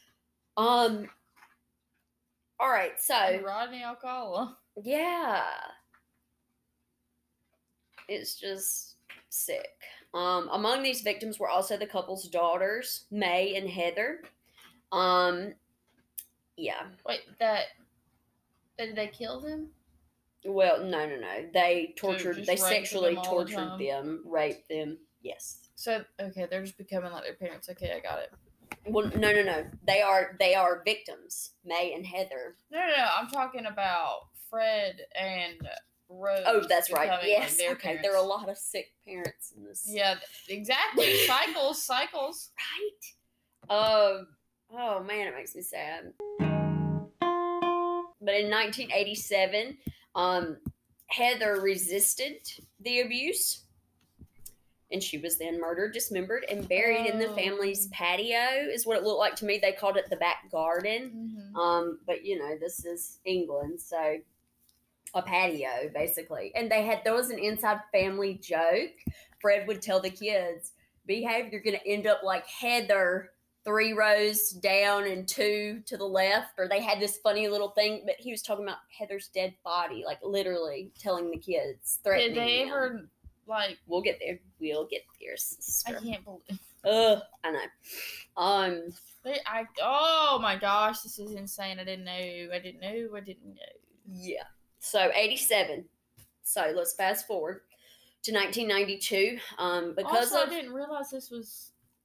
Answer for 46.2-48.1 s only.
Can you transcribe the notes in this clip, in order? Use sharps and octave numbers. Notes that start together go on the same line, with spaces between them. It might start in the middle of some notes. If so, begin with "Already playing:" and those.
Already playing: G#4
F#2 D#3 G#3 D#4
F4
F4